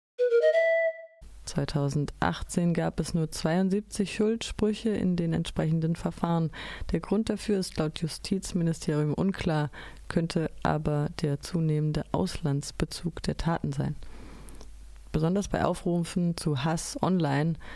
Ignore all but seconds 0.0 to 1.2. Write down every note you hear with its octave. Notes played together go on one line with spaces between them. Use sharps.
B4
A#4
D#5
E5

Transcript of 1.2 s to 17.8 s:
2018 gab es nur 72 Schuldsprüche in den entsprechenden Verfahren. Der Grund dafür ist laut Justizministerium unklar, könnte aber der zunehmende Auslandsbezug der Taten sein. Besonders bei Aufrufen zu Hass online